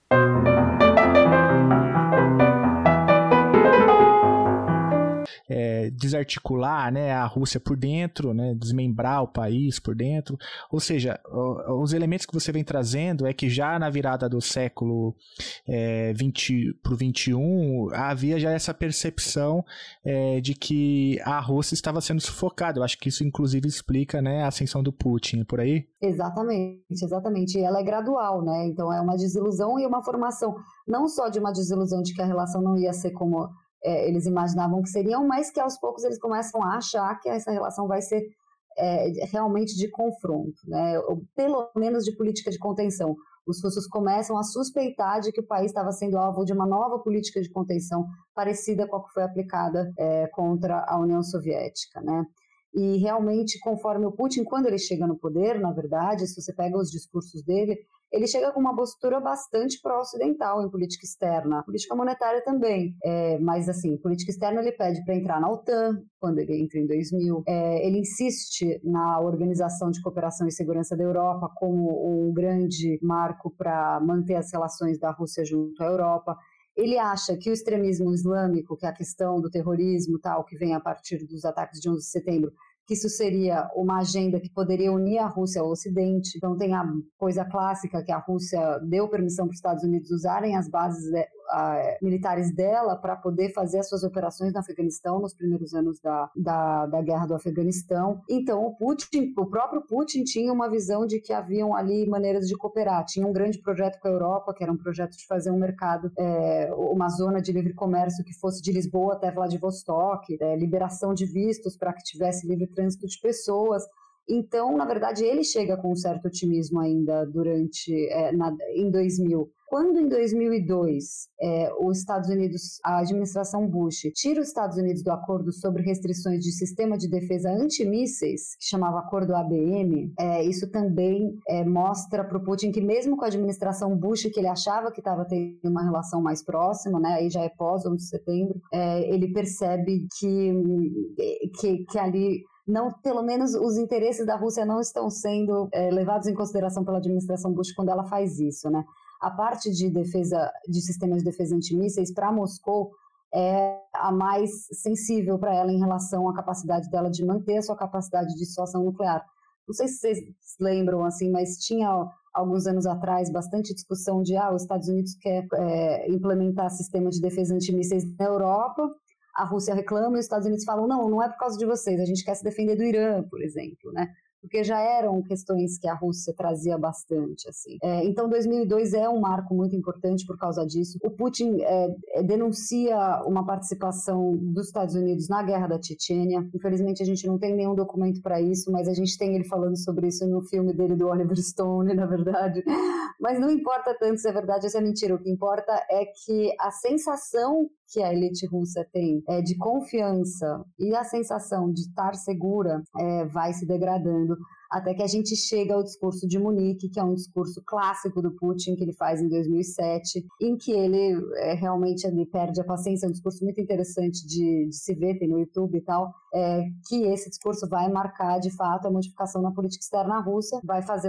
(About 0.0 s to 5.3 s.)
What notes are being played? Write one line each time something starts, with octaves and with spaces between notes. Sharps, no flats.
B2 C5
F1
D5
E2
A3 D5
E5
F2
D5
E3
C5
C3
D2
E3
C5
C3 B4
B3 D5
E2
E3 E5
E3 D5
B3 B4
G#3 A4
C5
B4
G#3 A4
G#4
G#3
G#1
G#1
E3
D4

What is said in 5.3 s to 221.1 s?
é, desarticular, né? A Rússia por dentro, né? Desmembrar o país por dentro. Ou seja, os elementos que você vem trazendo é que já na virada do século é, 20 para o 21 havia já essa percepção é, de que a Rússia estava sendo sufocada. Eu acho que isso inclusive inclusive explica né, a ascensão do Putin, é por aí? Exatamente, exatamente. E ela é gradual, né? Então é uma desilusão e uma formação, não só de uma desilusão de que a relação não ia ser como é, eles imaginavam que seriam, mas que aos poucos eles começam a achar que essa relação vai ser é, realmente de confronto, né? Ou pelo menos de política de contenção. Os russos começam a suspeitar de que o país estava sendo alvo de uma nova política de contenção parecida com a que foi aplicada é, contra a União Soviética, né? E realmente, conforme o Putin, quando ele chega no poder, na verdade, se você pega os discursos dele, ele chega com uma postura bastante pró-ocidental em política externa, política monetária também. É, mas, assim, política externa ele pede para entrar na OTAN, quando ele entra em 2000. É, ele insiste na Organização de Cooperação e Segurança da Europa como um grande marco para manter as relações da Rússia junto à Europa. Ele acha que o extremismo islâmico, que é a questão do terrorismo tal, que vem a partir dos ataques de 11 de setembro, que isso seria uma agenda que poderia unir a Rússia ao Ocidente. Então tem a coisa clássica que a Rússia deu permissão para os Estados Unidos usarem as bases militares dela para poder fazer as suas operações no Afeganistão nos primeiros anos da, da, da, guerra do Afeganistão. Então, o Putin, o próprio Putin tinha uma visão de que haviam ali maneiras de cooperar. Tinha um grande projeto com a Europa, que era um projeto de fazer um mercado, é, uma zona de livre comércio que fosse de Lisboa até Vladivostok, é, liberação de vistos para que tivesse livre trânsito de pessoas. Então, na verdade, ele chega com um certo otimismo ainda durante é, na, em 2000. Quando em 2002 é, os Estados Unidos, a administração Bush, tira os Estados Unidos do acordo sobre restrições de sistema de defesa antimísseis, que chamava Acordo ABM, é, isso também é, mostra para o Putin que mesmo com a administração Bush, que ele achava que estava tendo uma relação mais próxima, né, aí já é pós 11 de setembro, é, ele percebe que, que, que ali não, pelo menos os interesses da Rússia não estão sendo é, levados em consideração pela administração Bush quando ela faz isso, né? A parte de defesa de sistemas de defesa antimísseis para Moscou é a mais sensível para ela em relação à capacidade dela de manter a sua capacidade de dissuasão nuclear. Não sei se vocês lembram assim, mas tinha alguns anos atrás bastante discussão de ah, os Estados Unidos quer é, implementar sistemas de defesa antimísseis na Europa a Rússia reclama e os Estados Unidos falam, não, não é por causa de vocês, a gente quer se defender do Irã, por exemplo, né? Porque já eram questões que a Rússia trazia bastante. Assim. É, então, 2002 é um marco muito importante por causa disso. O Putin é, é, denuncia uma participação dos Estados Unidos na guerra da Chechênia. Infelizmente, a gente não tem nenhum documento para isso, mas a gente tem ele falando sobre isso no filme dele do Oliver Stone, na verdade. Mas não importa tanto se é verdade ou se é mentira. O que importa é que a sensação que a elite russa tem é, de confiança e a sensação de estar segura é, vai se degradando até que a gente chega ao discurso de Munique, que é um discurso clássico do Putin, que ele faz em 2007, em que ele é, realmente ele perde a paciência, é um discurso muito interessante de, de se ver, tem no YouTube e tal, é, que esse discurso vai marcar, de fato, a modificação na política externa russa, vai fazer